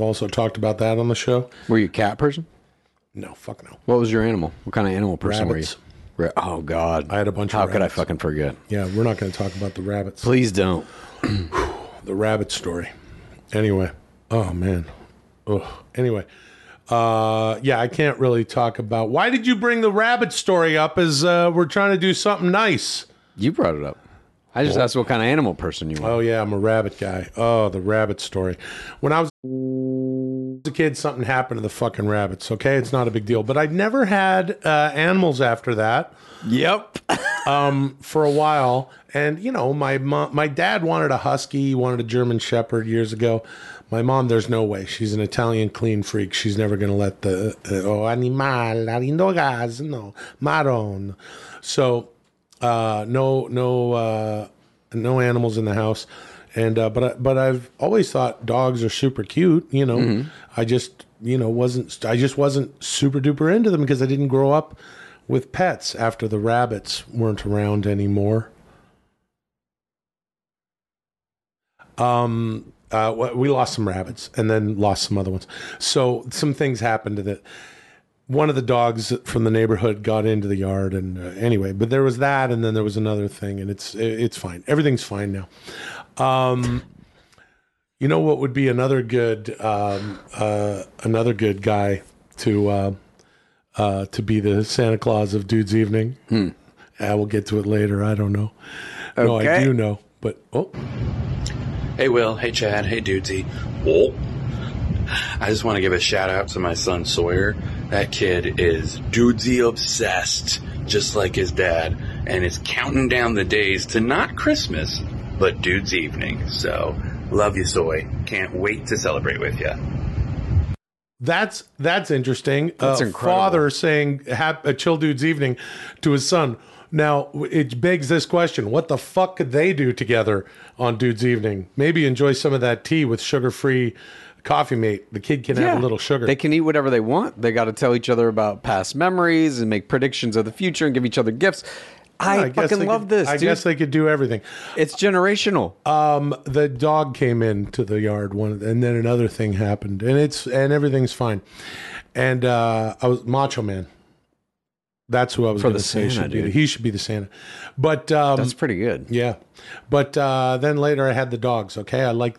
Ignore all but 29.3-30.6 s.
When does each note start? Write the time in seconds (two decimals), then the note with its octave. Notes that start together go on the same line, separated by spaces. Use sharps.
29.44 C3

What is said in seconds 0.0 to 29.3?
also talked about that on the show. Were you a cat person? No, fuck no. What was your animal? What kind of animal person Rabbits. were you? Oh God, I had a bunch of How could I fucking forget? Yeah, we're not going to talk about the rabbits. Please don't. the rabbit story. Anyway, oh man. Ugh. Anyway, uh, yeah, I can't really talk about. Why did you bring the rabbit story up? As uh, we're trying to do something nice. You brought it up. I just asked what kind of animal person you are. Oh yeah, I'm a rabbit guy. Oh, the rabbit story. When I was